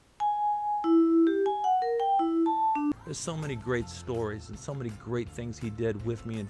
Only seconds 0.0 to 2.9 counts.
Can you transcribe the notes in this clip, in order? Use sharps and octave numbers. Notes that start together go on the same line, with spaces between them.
G#5
E4
G4
G#5
F#5
A#4
G5
E4
A5
D4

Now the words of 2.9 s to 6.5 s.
There's so many great stories and so many great things he did with me and